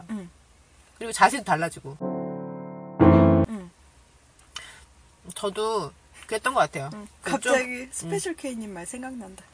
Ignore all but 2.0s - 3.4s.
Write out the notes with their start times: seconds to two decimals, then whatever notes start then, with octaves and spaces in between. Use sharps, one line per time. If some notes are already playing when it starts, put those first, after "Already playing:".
Already playing: D3 F#3 C4 E4
3.00 F#2 E3 A3 C4